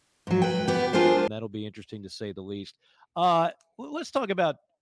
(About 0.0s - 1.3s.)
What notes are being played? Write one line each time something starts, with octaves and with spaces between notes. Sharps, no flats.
G#2 F#3
B4 G5
B3 G4
D4 F4 G#4 A#4 C5